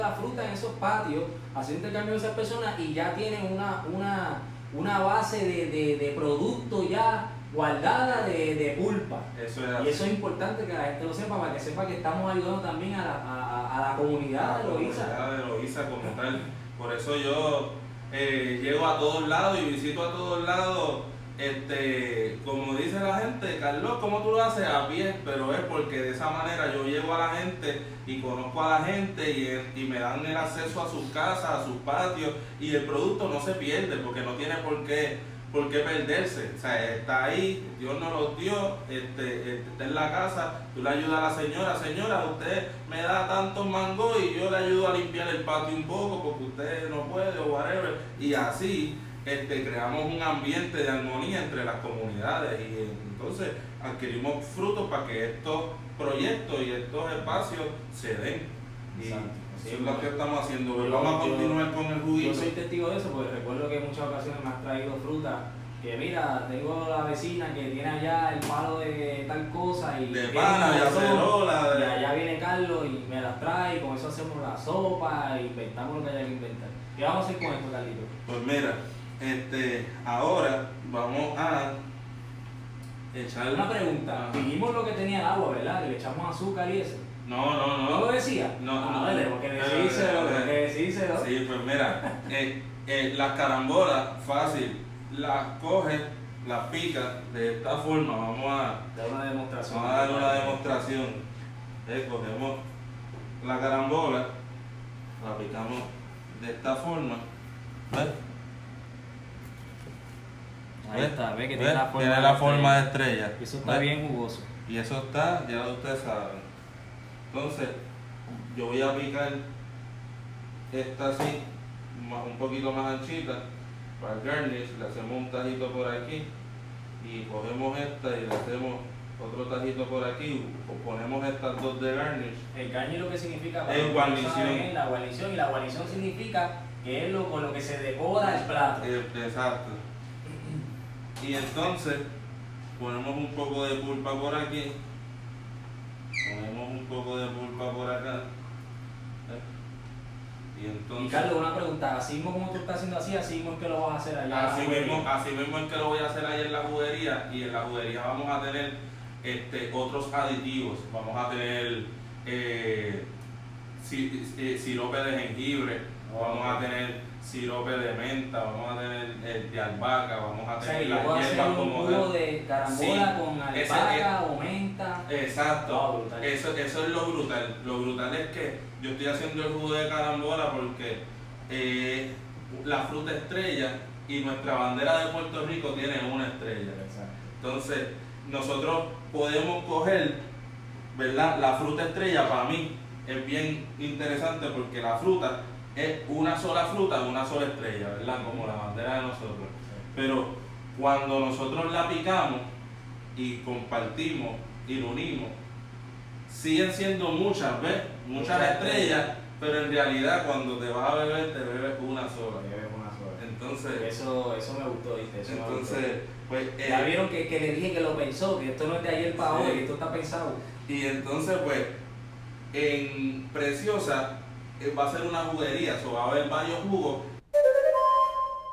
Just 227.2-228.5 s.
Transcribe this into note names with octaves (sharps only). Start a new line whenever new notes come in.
D5
C5
C#5
D#5
C6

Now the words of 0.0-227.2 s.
la fruta en esos patios, haciendo intercambio con esas personas, y ya tienen una, una, una base de, de, de producto ya guardada de, de pulpa. Eso es Y eso es importante que la gente lo sepa, para que sepa que estamos ayudando también a la, a, a la comunidad de Loíza. La comunidad de Loíza como tal. Por eso yo eh, llego a todos lados y visito a todos lados. Este, como dice la gente, Carlos, ¿cómo tú lo haces? A pie, pero es porque de esa manera yo llego a la gente y conozco a la gente y, y me dan el acceso a sus casas, a sus patios y el producto no se pierde porque no tiene por qué, por qué perderse. O sea, está ahí, Dios nos lo dio, este, este, está en la casa, tú le ayudas a la señora, señora, usted me da tantos mangos y yo le ayudo a limpiar el patio un poco porque usted no puede o whatever. Y así este, creamos un ambiente de armonía entre las comunidades y entonces adquirimos frutos para que estos proyectos y estos espacios se den. Y Exacto. eso es lo que estamos haciendo. Yo- Vamos a yo- continuar con el Yo juguito. soy testigo de eso porque recuerdo que en muchas ocasiones me has traído fruta. Que mira, tengo la vecina que tiene allá el palo de tal cosa y De pana, de acerola, de- Y allá viene Carlos y me las trae y con eso hacemos la sopa e inventamos lo que haya que inventar. ¿Qué vamos a hacer con esto, Carlito? Pues mira, este, ahora vamos a echar. Una pregunta, dijimos lo que tenía el agua, ¿verdad? Que le echamos azúcar y eso. No, no, no. ¿No lo decía? No, ah, no. Dale, porque Eh, decíselo, porque decíselo. Sí, pues mira, eh, eh, las carambolas, fácil, las coges, las picas de esta forma. Vamos a, Da una demostración. vamos a dar una demostración. Eh, cogemos la carambola, la picamos de esta forma. ¿Ves? Ahí está, ve que tiene la forma, Tiene la forma de estrella. Eso está ¿Ves? bien jugoso. Y eso está, ya ustedes saben. Entonces, yo voy a picar esta así, un poquito más anchita, para el garnish, le hacemos un tajito por aquí y cogemos esta y le hacemos otro tajito por aquí, o ponemos estas dos de garnish. El garnish lo que significa Es guarnición. saben, la guarnición y la guarnición significa que es lo con lo que se decora el plato. Exacto. Y entonces ponemos un poco de pulpa por aquí, ponemos un poco de pulpa por acá. ¿eh? Y entonces... Y Carlos, una pregunta, así mismo como tú estás haciendo así, así mismo es que lo vas a hacer allá. Así mismo, así mismo es que lo voy a hacer ahí en la juguería y en la juguería vamos a tener este, otros aditivos. Vamos a tener eh, si- eh, sirope de jengibre, vamos a tener sirope de menta, vamos a tener el de albahaca, vamos a O sea, tener que yo las voy a hacer hierbas un como jugo de- carambola Sí, con ese albahaca o menta. Exacto, eso, eso es lo brutal. Lo brutal es que yo estoy haciendo el jugo de carambola porque eh, la fruta estrella y nuestra bandera de Puerto Rico tiene una estrella. Entonces, nosotros podemos coger, ¿verdad? La fruta estrella para mí es bien interesante porque la fruta es una sola fruta, una sola estrella, ¿verdad? Como la bandera de nosotros. Pero cuando nosotros la picamos y compartimos y lo unimos, siguen siendo muchas, ¿ves? Muchas Muchas estrellas, pero en realidad cuando te vas a beber, te bebes una sola. Entonces, Eso, eso me gustó, ¿viste? Eso me gustó. entonces, pues, eh, Ya vieron que, que le dije que lo pensó, que esto no es de ayer para Sí. hoy, esto está pensado. Y entonces, pues, en Preciosa va a ser una juguería, o va a haber varios jugos